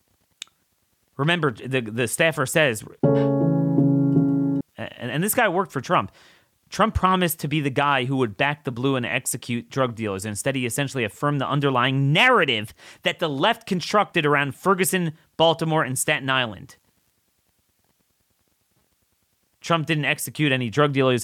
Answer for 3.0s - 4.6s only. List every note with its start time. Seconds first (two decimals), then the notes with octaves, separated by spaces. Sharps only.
3.03 C#3 A3 C#4
3.40 E3
3.78 C#3
4.16 C#3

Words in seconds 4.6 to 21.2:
and, and this guy worked for Trump. Trump promised to be the guy who would back the blue and execute drug dealers. Instead, he essentially affirmed the underlying narrative that the left constructed around Ferguson, Baltimore, and Staten Island. Trump didn't execute any drug dealers.